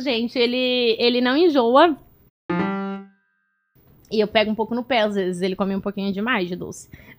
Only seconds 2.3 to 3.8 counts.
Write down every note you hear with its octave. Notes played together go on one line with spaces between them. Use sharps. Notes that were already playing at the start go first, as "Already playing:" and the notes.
F3
G3